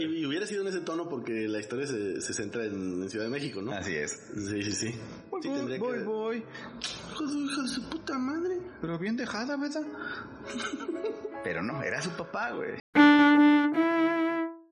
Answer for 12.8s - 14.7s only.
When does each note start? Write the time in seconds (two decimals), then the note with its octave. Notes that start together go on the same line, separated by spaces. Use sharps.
12.96 D4
13.36 D4
13.75 E4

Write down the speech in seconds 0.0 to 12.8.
Y, y- y hubiera sido en ese tono porque la historia se, se centra en, en Ciudad de México, ¿no? Así es. Sí, sí, sí. Voy, Sí, voy, voy, que... voy. Hijo de, su puta madre. Pero bien dejada, ¿verdad? Pero no, era su papá, güey.